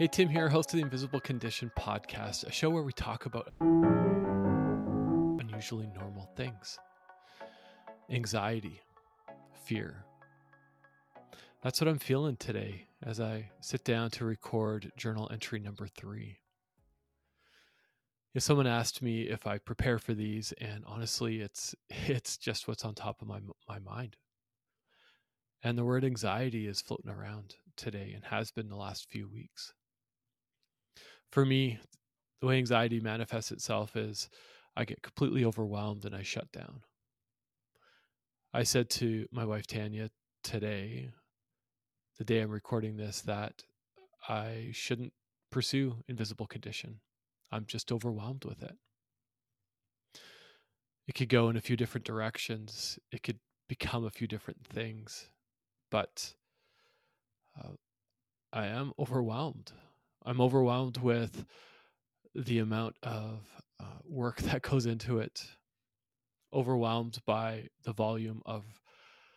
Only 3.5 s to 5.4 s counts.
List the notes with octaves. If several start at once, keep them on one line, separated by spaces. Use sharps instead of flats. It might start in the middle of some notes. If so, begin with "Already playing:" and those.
E3
A#1
G3
G2
G#1
G#3
G#1
E3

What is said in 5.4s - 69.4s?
unusually normal things anxiety, fear. That's what I'm feeling today as I sit down to record journal entry number three. If someone asked me if I prepare for these, and honestly, it's it's just what's on top of my my mind. And the word anxiety is floating around today and has been the last few weeks for me, the way anxiety manifests itself is I get completely overwhelmed and I shut down. I said to my wife Tanya today, the day I'm recording this, that I shouldn't pursue invisible condition. I'm just overwhelmed with it. It could go in a few different directions, it could become a few different things, but uh, I am overwhelmed. I'm overwhelmed with the amount of uh, work that goes into it, overwhelmed by the volume of